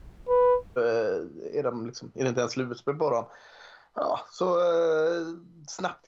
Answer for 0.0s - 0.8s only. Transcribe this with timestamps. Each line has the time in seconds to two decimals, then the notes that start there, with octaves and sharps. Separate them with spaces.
0.28 B4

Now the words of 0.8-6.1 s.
eh, är, de liksom, är det inte ens slutspel på dem? Ja, så eh, snabbt